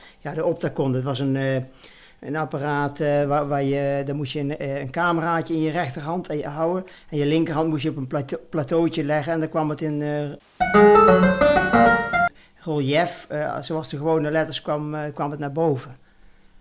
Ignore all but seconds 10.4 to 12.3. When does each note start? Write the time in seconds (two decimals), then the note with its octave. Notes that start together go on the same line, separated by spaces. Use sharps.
10.61 F#5
10.74 G#3
10.95 A4
11.08 F#3
11.23 C5
11.41 D4
11.56 F#4
11.73 A#2
11.86 A#4
12.13 F5